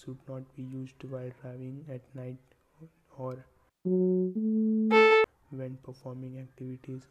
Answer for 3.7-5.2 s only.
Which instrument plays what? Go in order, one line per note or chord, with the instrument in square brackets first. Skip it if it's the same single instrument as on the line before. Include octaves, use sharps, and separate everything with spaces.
[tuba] F#3
A3
[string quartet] A4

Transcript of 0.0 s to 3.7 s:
should not be used while driving at night or